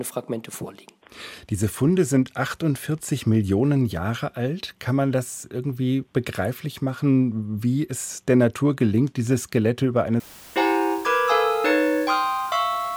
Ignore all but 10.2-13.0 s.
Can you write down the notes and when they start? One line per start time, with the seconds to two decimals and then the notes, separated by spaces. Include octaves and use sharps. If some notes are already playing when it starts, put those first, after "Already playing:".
10.56 E4 G4 C5 F#5 G#5 A#5
11.05 A#4 B4 B5 D6 G#6
11.28 A4 A#4 F5 G#5 D#6 E6
11.64 D#4 B4 C#5 A6 C#7
12.07 G5 C6 D#6 F6
12.52 E5 F5 C#6 E6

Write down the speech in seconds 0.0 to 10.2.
Fragmente vorliegen. Diese Funde sind 48 Millionen Jahre alt. Kann man das irgendwie begreiflich machen, wie es der Natur gelingt, diese Skelette über eine